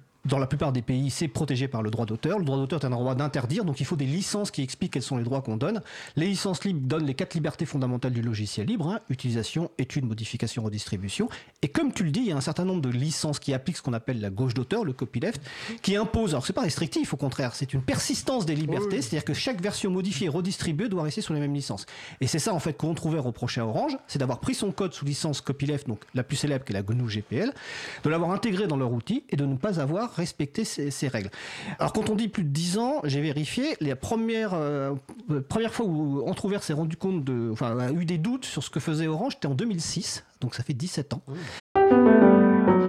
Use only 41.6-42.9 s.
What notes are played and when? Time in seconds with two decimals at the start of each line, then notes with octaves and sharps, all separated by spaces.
41.75 G4
41.91 B3
42.06 A3
42.21 G3
42.68 F#3